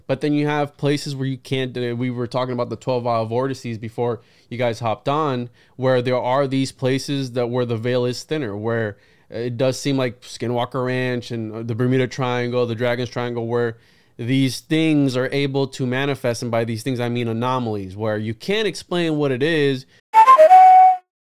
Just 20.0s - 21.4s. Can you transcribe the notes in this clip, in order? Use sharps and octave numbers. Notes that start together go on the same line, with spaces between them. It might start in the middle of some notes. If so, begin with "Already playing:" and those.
A5
C6
D#5
F#5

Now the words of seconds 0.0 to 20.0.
But then you have places where you can't uh, we were talking about the 12 vile vortices before you guys hopped on where there are these places that where the veil is thinner where it does seem like Skinwalker Ranch and uh, the Bermuda Triangle, the Dragon's Triangle, where these things are able to manifest. And by these things, I mean anomalies, where you can't explain what it is.